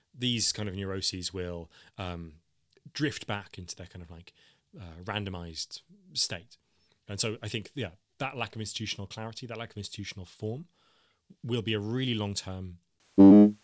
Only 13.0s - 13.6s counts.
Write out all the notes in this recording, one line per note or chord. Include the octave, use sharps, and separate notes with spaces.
G2
G#2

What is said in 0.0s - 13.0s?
these kind of neuroses will um, drift back into their kind of like uh, randomized state. And so I think, yeah, that lack of institutional clarity, that lack of institutional form will be a really long term